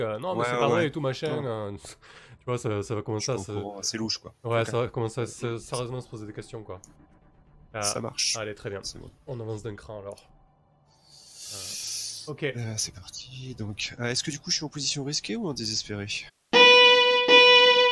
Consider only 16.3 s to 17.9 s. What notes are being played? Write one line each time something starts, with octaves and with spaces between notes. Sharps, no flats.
B4
B4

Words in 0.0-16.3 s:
euh, non, mais Ouais, c'est pas ouais. vrai et tout machin. Vois, ça, ça va commencer à se. C'est louche, quoi. Ouais, ça va commencer à se- sérieusement se poser des questions, quoi. Ah, Ça marche. Allez, très bien. Bon. On avance d'un cran alors. Euh, Ok. Euh, c'est parti. Donc, euh, est-ce que du coup, je suis en position risquée ou en désespéré?